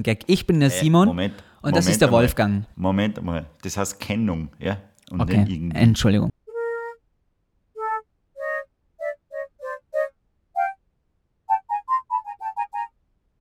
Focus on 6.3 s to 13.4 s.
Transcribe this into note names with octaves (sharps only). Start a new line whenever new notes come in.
A4
A#4
A4
C#5 D#5
D5 E5
C#5 D#5
C5 D5
C#5 D#5
F5 G5
G5 A5
G#5 A#5
A#5 C6
A5 B5
G#5 A#5
G5 A5
G#5 A#5
G#5 A#5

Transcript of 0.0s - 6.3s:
Gag. Ich bin der Simon Äh, Moment, und das Moment ist der einmal. Wolfgang. Moment mal, das heißt Kennung, ja? Und Okay, Entschuldigung.